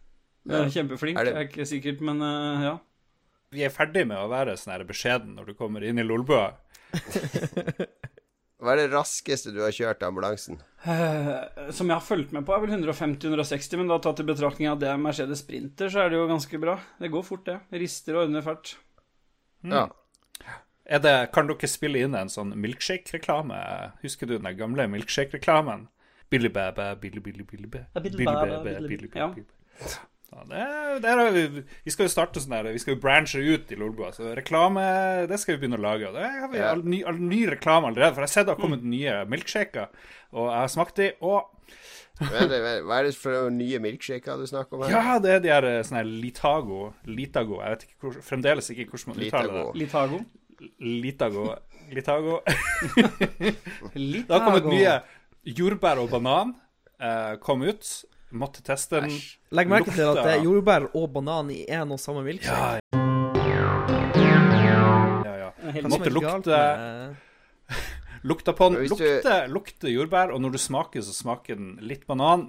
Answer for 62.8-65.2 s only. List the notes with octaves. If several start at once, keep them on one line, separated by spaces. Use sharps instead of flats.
C3
G1 G4
D1 C4
D#3 F#3 G#3
A2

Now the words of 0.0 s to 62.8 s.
Jeg er kjempeflink. Er det- Jeg er ikke sikkert, men uh, ja. Vi er ferdig med å være sånn her beskjeden når du kommer inn i Lolbua. Hva er det raskeste du har kjørt ambulansen? Eh, som jeg har fulgt med på, er vel 150-160, men da tatt i betraktning at det er Mercedes Sprinter, så er det jo ganske bra. Det går fort, det. Rister og ordner fart. Ja. Er det, kan dere spille inn en sånn milkshake-reklame? Husker du den gamle milkshake-reklamen? Billy Bæbæ, Billy Billy Billy Bæ. Ja, Billy Billy Bæ, Bæ, Billy- Billy Ja. Det, det er, vi, vi skal jo starte sånn der Vi skal jo branche ut i Lolbua. Så reklame, det skal vi begynne å lage. Og det har vi Ja. all, ny, all, ny reklame allerede. For jeg har sett det har kommet nye milkshaker, og jeg har smakt de, og Hva er det, hva er det for nye milkshaker du snakker om her? Ja, det er de her eh, sånne her Litago Litago. Jeg vet ikke hvor, fremdeles ikke hvordan man uttaler Litago. det. Litago. Litago. Litago. Litago. Det har kommet nye jordbær og banan. Eh, kom ut. Måtte teste den. Æsj. Legg merke til at det er jordbær og banan i én og samme milkshake.